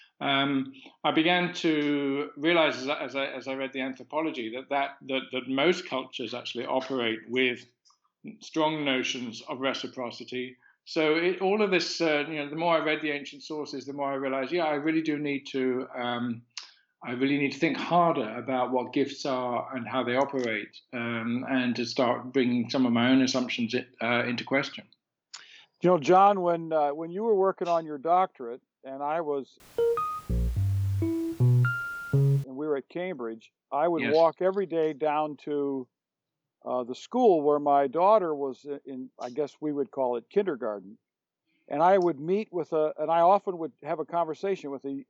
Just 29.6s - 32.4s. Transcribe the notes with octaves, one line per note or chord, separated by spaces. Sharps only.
A#4
D#6
A#1
G2
E4
B2
F6
C#3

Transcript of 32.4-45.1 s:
and we were at Cambridge, I would yes. walk every day down to uh, the school where my daughter was in. I guess we would call it kindergarten and I would meet with a, and I often would have a conversation with a,